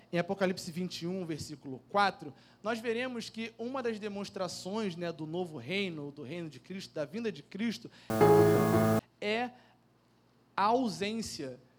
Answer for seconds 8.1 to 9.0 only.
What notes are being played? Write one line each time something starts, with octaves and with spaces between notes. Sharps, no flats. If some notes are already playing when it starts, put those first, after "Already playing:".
Already playing: A2
A1 G#4
A2
A1
A2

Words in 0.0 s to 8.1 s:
em Apocalipse 21, versículo 4, nós veremos que uma das demonstrações né, do novo reino, do reino de Cristo, da vinda de Cristo,